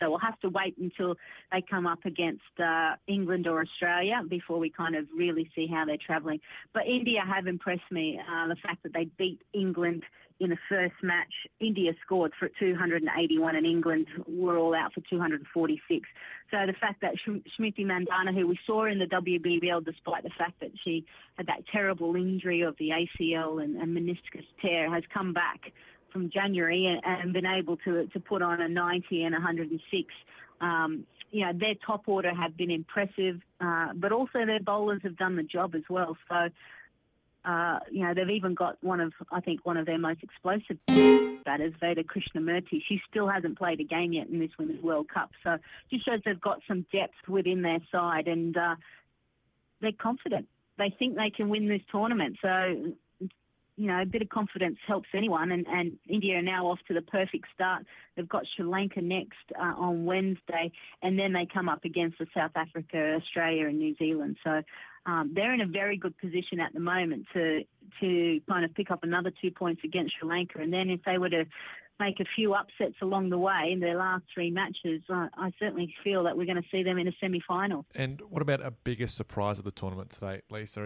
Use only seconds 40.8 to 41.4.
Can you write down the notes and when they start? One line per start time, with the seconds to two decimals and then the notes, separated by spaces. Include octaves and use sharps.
40.88 C4
40.92 C5
40.96 G#4
41.00 A#4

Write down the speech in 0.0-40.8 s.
So we'll have to wait until they come up against uh, England or Australia before we kind of really see how they're travelling. But India have impressed me. Uh, the fact that they beat beat England in the first match. India scored for 281 and England were all out for 246. So the fact that Smriti Mandhana, who we saw in the WBBL, despite the fact that she had that terrible injury of the ACL and, and meniscus tear, has come back from January and, and, been able to, to put on a 90 and 106. Um, you know, their top order have been impressive, uh, but also their bowlers have done the job as well. So uh, you know, they've even got one of, I think, one of their most explosive